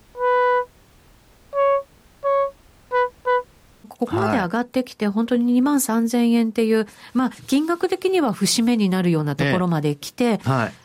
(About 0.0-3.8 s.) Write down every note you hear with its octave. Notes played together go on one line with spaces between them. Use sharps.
B4
C#5
C#5
B4
B4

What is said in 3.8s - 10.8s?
ここまで上がってきて、はい、本当に2万3000円っていう、まあ、金額的には節目になるようなところまで来て、えー、はい。